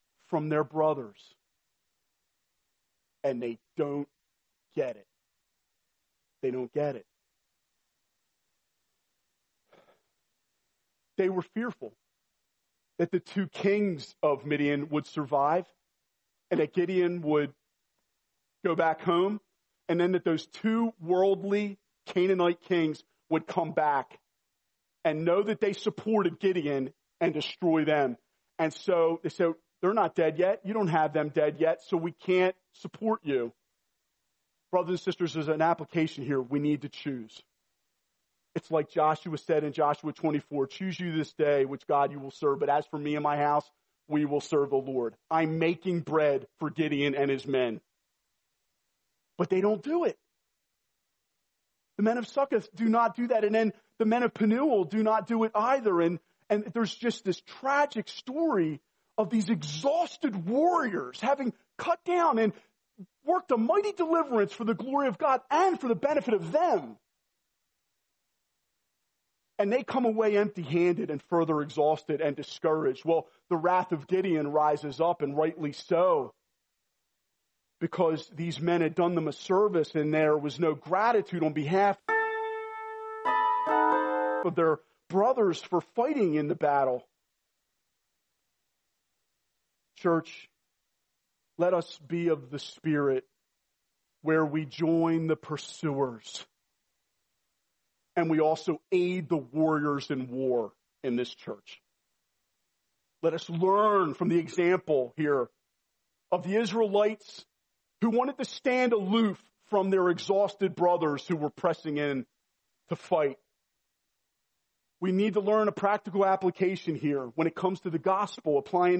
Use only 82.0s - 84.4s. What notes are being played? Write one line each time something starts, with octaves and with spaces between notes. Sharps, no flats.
A4
D#5 A5 B5
D#4 A4 F#5
C5 A5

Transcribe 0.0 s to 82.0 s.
from their brothers. And they don't get it. They don't get it. They were fearful that the two kings of Midian would survive and that Gideon would go back home and then that those two worldly Canaanite kings would come back and know that they supported Gideon and destroy them. And so they said, they're not dead yet. You don't have them dead yet, so we can't support you. Brothers and sisters, there's an application here. We need to choose. It's like Joshua said in Joshua 24, choose you this day which God you will serve, but as for me and my house, we will serve the Lord. I'm making bread for Gideon and his men. But they don't do it. The men of Succoth do not do that. And then the men of Penuel do not do it either. And, and there's just this tragic story of these exhausted warriors having cut down and worked a mighty deliverance for the glory of God and for the benefit of them. And they come away empty handed and further exhausted and discouraged. Well, the wrath of Gideon rises up and rightly so because these men had done them a service and there was no gratitude on behalf